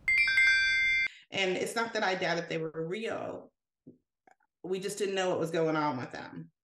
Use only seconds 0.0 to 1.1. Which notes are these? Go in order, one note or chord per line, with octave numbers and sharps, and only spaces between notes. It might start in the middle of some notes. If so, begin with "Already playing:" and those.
C7
D7
G6
C7
G6